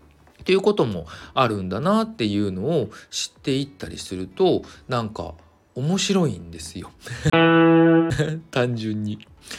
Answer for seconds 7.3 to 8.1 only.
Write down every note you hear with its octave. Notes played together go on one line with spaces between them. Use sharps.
E3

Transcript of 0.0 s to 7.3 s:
っていうこともあるんだなっていうのを知っていったりするとなんか面白いんですよ